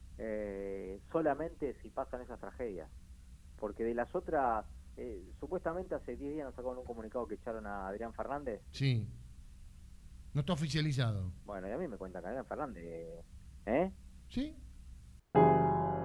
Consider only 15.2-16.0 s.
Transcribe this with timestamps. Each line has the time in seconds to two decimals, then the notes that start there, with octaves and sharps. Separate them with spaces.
15.35 F#1 F#2 C#3 E3 G3 G#4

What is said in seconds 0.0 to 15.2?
eh, solamente si pasan esas tragedias. Porque de las otras, eh, supuestamente hace 10 días nos sacaron un comunicado que echaron a Adrián Fernández. Sí. No está oficializado. Bueno, y a mí me cuentan que Adrián Fernández, ¿eh? ¿Sí?